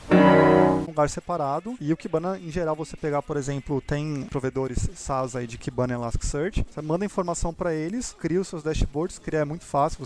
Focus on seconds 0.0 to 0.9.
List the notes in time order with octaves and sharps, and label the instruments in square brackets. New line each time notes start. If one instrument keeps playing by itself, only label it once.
[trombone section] F#2 [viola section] D#3 B5 [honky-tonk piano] F#3 [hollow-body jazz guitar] D4